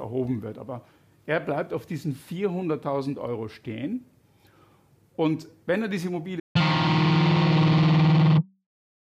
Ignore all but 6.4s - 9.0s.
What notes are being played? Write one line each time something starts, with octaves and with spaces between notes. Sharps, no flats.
D#3 F3